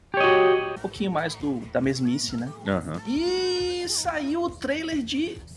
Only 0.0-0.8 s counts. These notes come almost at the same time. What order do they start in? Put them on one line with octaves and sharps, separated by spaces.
G4 C#5 D#5 F#4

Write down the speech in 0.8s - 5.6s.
pouquinho mais do, da mesmice, né? Aham. E saiu o trailer de